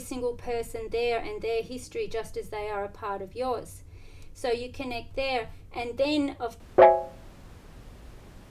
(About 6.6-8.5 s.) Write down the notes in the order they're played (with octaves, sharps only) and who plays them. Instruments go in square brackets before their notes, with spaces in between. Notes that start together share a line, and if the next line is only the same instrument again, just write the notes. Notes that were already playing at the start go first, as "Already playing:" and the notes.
[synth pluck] F#4 C5 C#5 D#5 E5 G#5